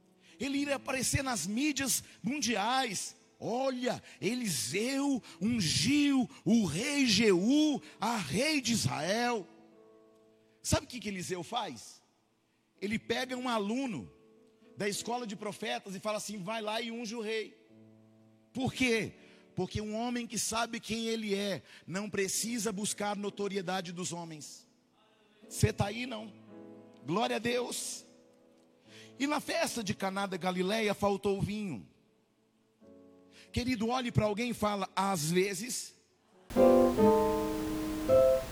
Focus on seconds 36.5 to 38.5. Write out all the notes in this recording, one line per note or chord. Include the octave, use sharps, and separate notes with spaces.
B3 F4 G4 C5 D5
G#3 D#4 A4
C5 E5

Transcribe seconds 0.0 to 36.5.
Ele iria aparecer nas mídias mundiais. Olha, Eliseu ungiu o rei Jeú, a rei de Israel. Sabe o que, que Eliseu faz? Ele pega um aluno da escola de profetas e fala assim: vai lá e unge o rei. Por quê? Porque um homem que sabe quem ele é, não precisa buscar notoriedade dos homens. Você está aí, não? Glória a Deus. E na festa de Caná da Galileia faltou vinho. Querido, olhe para alguém e fala: às vezes